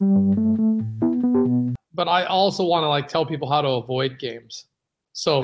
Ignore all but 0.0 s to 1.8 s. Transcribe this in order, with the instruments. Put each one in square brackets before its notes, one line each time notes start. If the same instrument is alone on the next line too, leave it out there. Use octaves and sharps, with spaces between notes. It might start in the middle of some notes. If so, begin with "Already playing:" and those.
Already playing: [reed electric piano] G3
G2
A3
A3
A2
B3 E4
B3
G4
B2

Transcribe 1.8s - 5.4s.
but I also want to like tell people how to avoid games. So